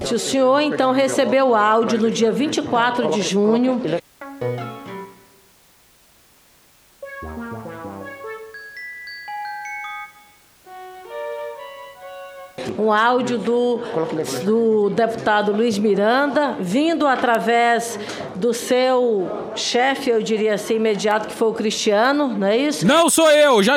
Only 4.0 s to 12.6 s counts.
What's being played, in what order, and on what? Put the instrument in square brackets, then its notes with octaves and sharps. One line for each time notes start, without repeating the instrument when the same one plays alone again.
[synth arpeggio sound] C#4
[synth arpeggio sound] B2 [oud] B3 A#4 B4
[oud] A3 C#4 [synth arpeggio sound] F5 E6
[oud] F#3 G3
[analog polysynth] C#5
D#2
A#3
A2
E3
G2
C#5
A4
[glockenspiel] G#6
B6
G#6
G#5
G6
C#7
D#6
[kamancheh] F#4
A#4 D5
C#5 B5
C#5 F#5